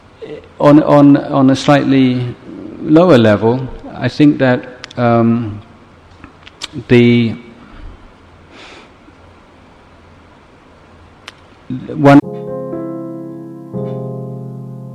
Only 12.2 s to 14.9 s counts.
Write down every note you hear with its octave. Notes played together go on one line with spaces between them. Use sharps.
C#3 F3 G#3
C4
E4
C3 F3 G#3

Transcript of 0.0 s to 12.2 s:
on on on a slightly lower level, I think that um, the one